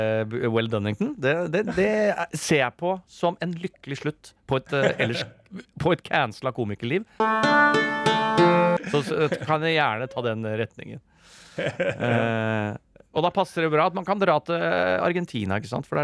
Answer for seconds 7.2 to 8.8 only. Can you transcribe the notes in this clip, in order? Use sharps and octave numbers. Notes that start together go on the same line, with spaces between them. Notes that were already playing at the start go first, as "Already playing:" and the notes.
Already playing: A3
D4
A4
A3
F3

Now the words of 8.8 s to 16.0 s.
Så, så kan jeg gjerne ta den retningen. Uh, Og da passer det bra at man kan dra til Argentina, ikke sant? for det